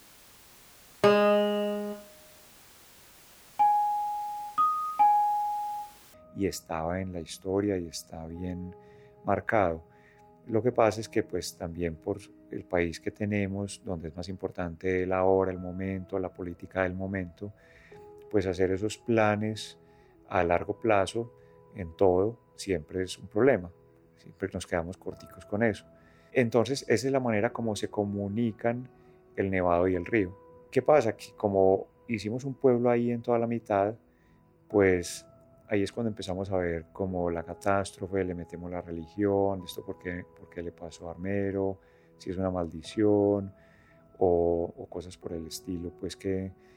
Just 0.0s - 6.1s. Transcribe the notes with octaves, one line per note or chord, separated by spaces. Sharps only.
G#3
G#5
D#6
G#5